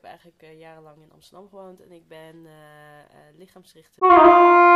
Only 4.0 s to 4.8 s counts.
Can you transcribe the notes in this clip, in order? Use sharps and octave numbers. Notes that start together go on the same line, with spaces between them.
F#4
F4
D#4
F4